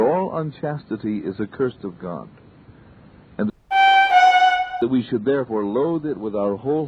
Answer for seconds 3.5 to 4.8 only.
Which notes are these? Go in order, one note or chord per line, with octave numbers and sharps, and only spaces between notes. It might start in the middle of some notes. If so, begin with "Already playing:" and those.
G5
F#5